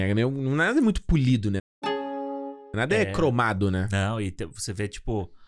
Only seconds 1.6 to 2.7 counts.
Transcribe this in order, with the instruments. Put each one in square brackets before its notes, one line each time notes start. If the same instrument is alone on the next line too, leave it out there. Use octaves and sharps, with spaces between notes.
[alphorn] C#4 [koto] G#4 A5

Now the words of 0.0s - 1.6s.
É meio, nada é muito polido, né?